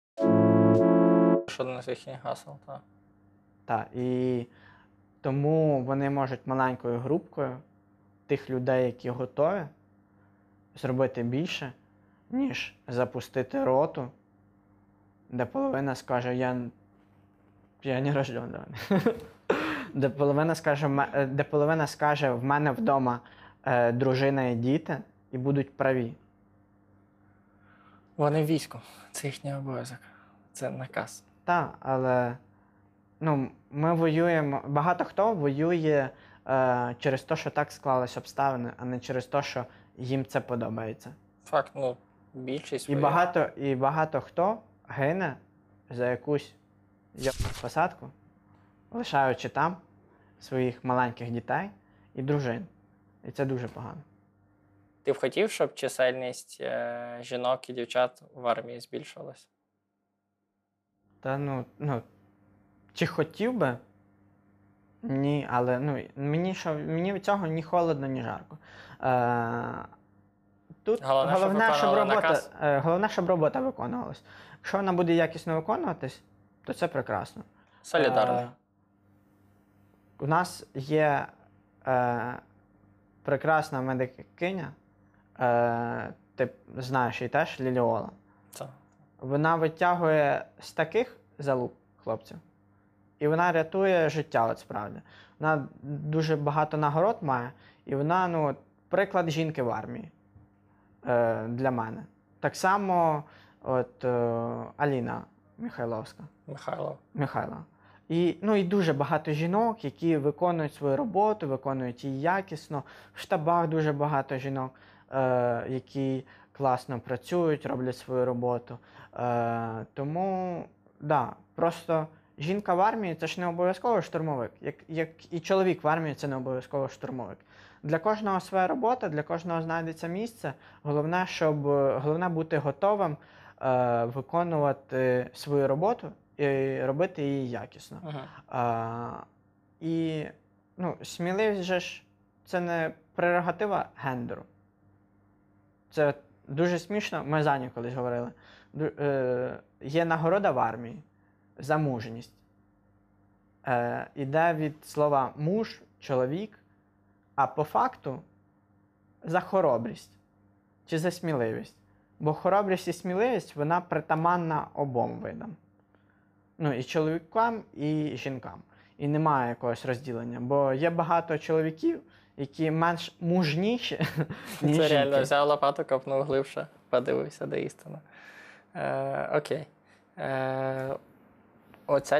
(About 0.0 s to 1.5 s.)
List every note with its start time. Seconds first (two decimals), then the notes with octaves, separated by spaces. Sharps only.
0.19 A2 F3 A3 C#4 E4
0.76 F3 A3 C#4 E4